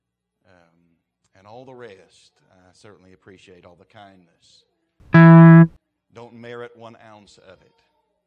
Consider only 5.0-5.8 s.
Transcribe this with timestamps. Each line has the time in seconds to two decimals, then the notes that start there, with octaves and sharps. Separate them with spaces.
5.14 E3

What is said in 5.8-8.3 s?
don't merit one ounce of it.